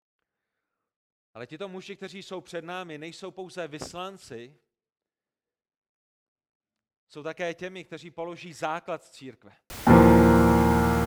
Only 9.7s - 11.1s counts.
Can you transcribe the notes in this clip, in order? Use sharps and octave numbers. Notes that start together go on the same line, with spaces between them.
D#2 A#2 E3 F3 A#3